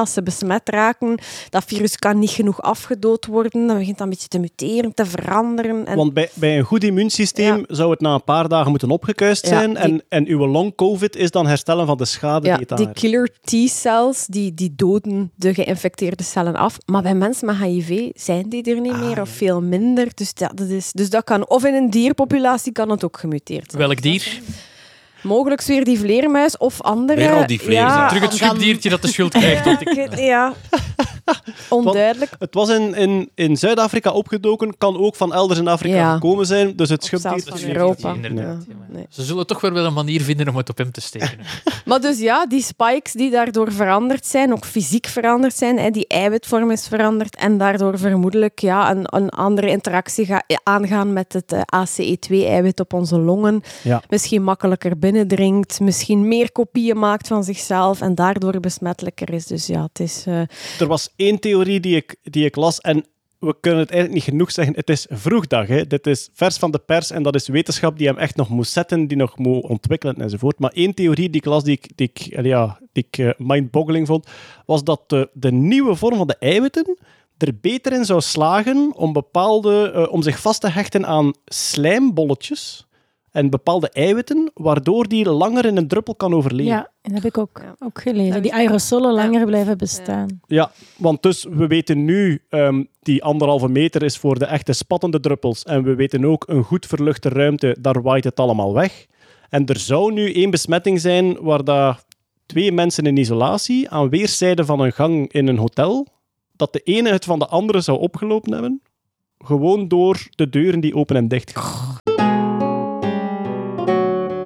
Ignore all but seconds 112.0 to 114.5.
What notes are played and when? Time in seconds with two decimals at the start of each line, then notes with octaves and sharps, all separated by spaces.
112.07 A4
112.18 B2 G#3 G#4
112.60 C#4
113.02 G3 G#3 G4
113.45 B2
113.78 F4
113.87 D2 F#3 F#4
114.30 F#3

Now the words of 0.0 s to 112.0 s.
Als ze besmet raken, dat virus kan niet genoeg afgedood worden, dan begint dat een beetje te muteren, te veranderen. En Want bij, bij een goed immuunsysteem Ja. zou het na een paar dagen moeten opgekuist Ja, zijn. die- En, en uw long-covid is dan herstellen van de schade ja, die het die aan killer T-cells, die, die doden de geïnfecteerde cellen af. Maar bij mensen met HIV zijn die er niet meer of veel minder. Dus dat, dat is, dus dat kan... Of in een dierpopulatie kan het ook gemuteerd zijn. Welk dier? Mogelijk weer die vleermuis of andere... Weer al die vleermuis. Ja, Terug het schubdiertje dat de schuld krijgt. ja. Onduidelijk. Het was in, in, in Zuid-Afrika opgedoken, kan ook van elders in Afrika Ja. gekomen zijn. Dus het Zelfs schubdier... van is weer Europa. inderdaad, Ja, ja, maar nee. Ze zullen toch wel wel een manier vinden om het op hem te steken. Maar dus ja, die spikes die daardoor veranderd zijn, ook fysiek veranderd zijn, hè, die eiwitvorm is veranderd en daardoor vermoedelijk ja, een, een andere interactie ga, aangaan met het eh, ACE2-eiwit op onze longen. Ja. Misschien makkelijker binnendringt, misschien meer kopieën maakt van zichzelf en daardoor besmettelijker is. Dus ja, het is... eh, Er was één theorie die ik, die ik las en we kunnen het eigenlijk niet genoeg zeggen. Het is vroegdag. Hè. Dit is vers van de pers en dat is wetenschap die hem echt nog moet zetten, die nog moet ontwikkelen enzovoort. Maar één theorie die ik las, die ik, die ik, eh, ja, die ik eh, mind-boggling vond, was dat de, de nieuwe vorm van de eiwitten er beter in zou slagen om, bepaalde, eh, om zich vast te hechten aan slijmbolletjes en bepaalde eiwitten, waardoor die langer in een druppel kan overleven. Ja, dat heb ik ook, Ja. ook gelezen. Dat Die aerosolen Ja. langer blijven bestaan. Ja, want dus we weten nu, ehm, die anderhalve meter is voor de echte spattende druppels. En we weten ook, een goed verluchte ruimte, daar waait het allemaal weg. En er zou nu één besmetting zijn waar dat twee mensen in isolatie aan weerszijden van een gang in een hotel, dat de ene het van de andere zou opgelopen hebben. Gewoon door de deuren die open en dicht gaan.